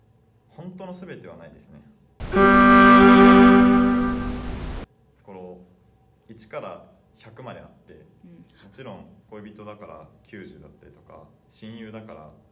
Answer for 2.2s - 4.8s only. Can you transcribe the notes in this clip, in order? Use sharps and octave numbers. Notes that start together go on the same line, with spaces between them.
G3 B3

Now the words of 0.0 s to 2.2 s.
本当の全てはないですね。